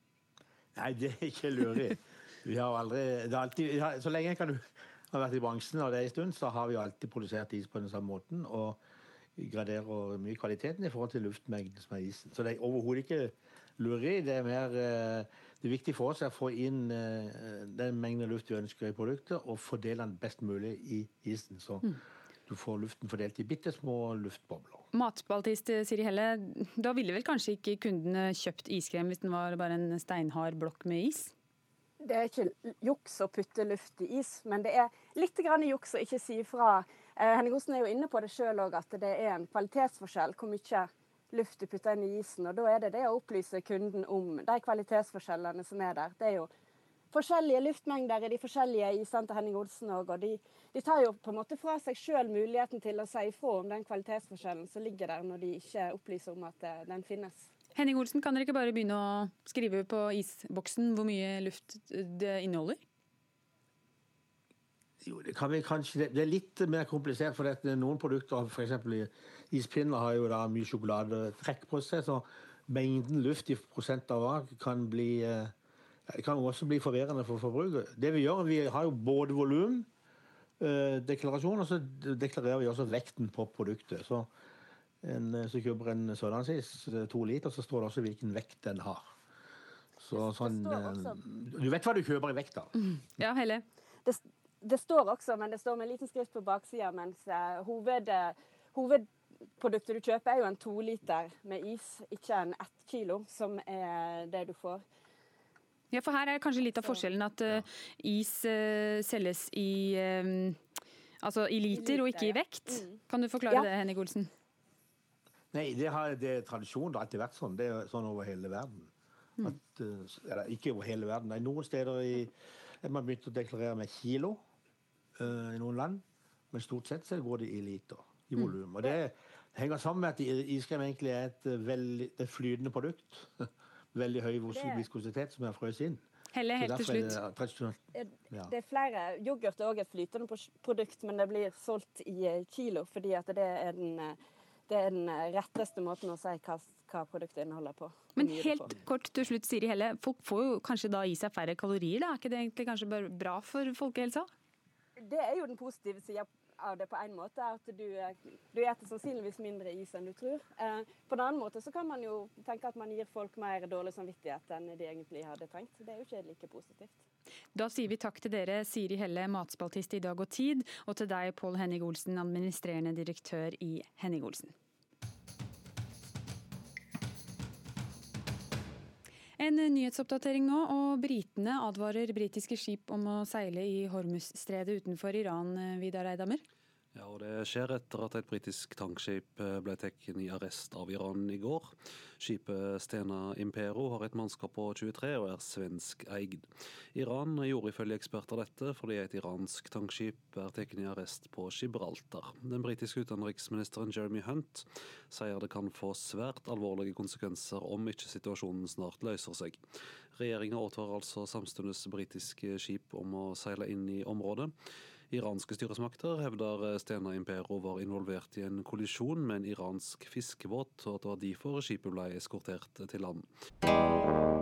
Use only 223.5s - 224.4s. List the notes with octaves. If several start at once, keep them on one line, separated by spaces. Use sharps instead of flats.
E2 G3 G#3
D#2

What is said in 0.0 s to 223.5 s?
Nei, det er ikke lureri. Vi har aldri, alltid, så lenge jeg kan, har vært i bransjen, og det er en stund, så har vi alltid produsert is på den samme måten. Og graderer mye kvaliteten i forhold til luftmengden som er isen. Så det er overhodet ikke lureri. Det er mer det er viktig for oss er å få inn den mengden luft vi ønsker i produktet, og fordele den best mulig i isen. Så mm. du får luften fordelt i bitte små luftbobler. Matspaltist Siri Helle, da ville vel kanskje ikke kundene kjøpt iskrem hvis den var bare en steinhard blokk med is? Det er ikke juks å putte luft i is, men det er litt juks å ikke si fra. Henning Osen er jo inne på det sjøl òg, at det er en kvalitetsforskjell hvor mye luft du putter inn i isen. og Da er det det å opplyse kunden om de kvalitetsforskjellene som er der. Det er jo forskjellige luftmengder i de forskjellige isene til Henning Olsen òg. Og de, de, tar jo på en måte fra seg sjøl muligheten til å si ifra om den kvalitetsforskjellen som ligger der, når de ikke opplyser om at eh, den finnes. Henning Olsen, kan dere ikke bare begynne å skrive på isboksen hvor mye luft det inneholder? Jo, det kan vi kanskje. Det er litt mer komplisert, for dette. noen produkter, f.eks. ispinner, har jo da mye sjokoladetrekk på seg. Så mengden luft i prosent av hver kan bli eh, det kan også bli forvirrende for forbruket. Det Vi gjør, vi har jo både volum, eh, deklarasjon, og så deklarerer vi også vekten på produktet. Så en som kjøper en sørdagsis, to liter, så står det også hvilken vekt den har. Så, sånn, du vet hva du kjøper i vekt, da. Mm. Ja, Helle. Det, det står også, men det står med liten skrift på baksida, mens eh, hoved, hovedproduktet du kjøper er jo en to liter med is, ikke en ett kilo, som er det du får. Ja, for her er kanskje litt av forskjellen at uh, is uh, selges i, um, altså i liter, og ikke i vekt. Mm. Kan du forklare ja. det, Henning Olsen? Nei, det, har, det er tradisjon. Det har alltid vært sånn. Det er sånn over hele verden. Mm. At, uh, ikke over hele verden. Det er noen steder i, man begynte å deklarere med kilo i noen land, men stort sett så går det i liter, i mm. volum. Og det henger sammen med at iskrem egentlig er et veldig, det er flytende produkt. veldig høy viskositet som er frøst inn. Helle, helt til slutt. Det, ja. det, er flere. Yoghurt er òg et flytende produkt, men det blir solgt i eh, kilo fordi at det er den, eh, det er den eh, retteste måten å si hva, hva produktet inneholder på. Men helt kort til slutt, Siri Helle. Folk får jo kanskje da i seg færre kalorier, da? Er ikke det egentlig kanskje bra for folkehelsa? Det er jo den positive sida av det på en måte, at du, du eter sannsynligvis mindre is enn du tror. Eh, på en annen måte så kan man jo tenke at man gir folk mer dårlig samvittighet enn de egentlig hadde trengt. Det er jo ikke like positivt. Da sier vi takk til dere, Siri Helle, matspaltist i Dag og Tid, og til deg, Pål Henning Olsen, administrerende direktør i Henning Olsen. En nyhetsoppdatering nå, og britene advarer britiske skip om å seile i Hormuz-stredet utenfor Iran, Vidar Eidhammer? Ja, og Det skjer etter at et britisk tankskip eh, ble tatt i arrest av Iran i går. Skipet Stena Impero har et mannskap på 23 og er svensk eid. Iran gjorde ifølge eksperter dette fordi et iransk tankskip er tatt i arrest på Gibraltar. Den britiske utenriksministeren Jeremy Hunt sier det kan få svært alvorlige konsekvenser om ikke situasjonen snart løser seg. Regjeringa advarer altså samtidig britiske skip om å seile inn i området. Iranske styresmakter hevder Stena Impero var involvert i en kollisjon med en iransk fiskebåt, og at det var derfor skipet ble eskortert til land.